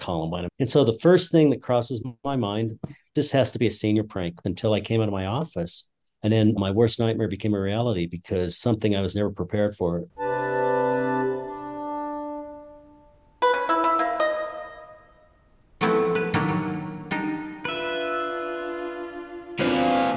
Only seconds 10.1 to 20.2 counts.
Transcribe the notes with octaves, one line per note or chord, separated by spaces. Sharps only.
C3 D4 B4 A5
D4
B4
C#4
E4
E4
A#3
D#5
F3 F#3 A3 B3 C4 E4
B4
D#3 F#3 G3 A#3 D4 E4
F#3
G3 D4 D#4
D4 F4 B4 E5
B2 F3 A#3 C4 D4 B4 F5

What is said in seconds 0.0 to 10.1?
Columbine. And so the first thing that crosses my mind, this has to be a senior prank until I came out of my office. And then my worst nightmare became a reality because something I was never prepared for